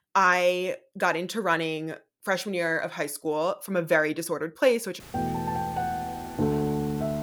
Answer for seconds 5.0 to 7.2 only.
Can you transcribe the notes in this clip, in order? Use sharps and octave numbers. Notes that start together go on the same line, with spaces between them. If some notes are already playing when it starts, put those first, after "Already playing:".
E2 B2 A3 G5
A5
A5
G5
F#5
D2 D3 A3
E5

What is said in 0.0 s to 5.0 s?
I got into running freshman year of high school from a very disordered place, which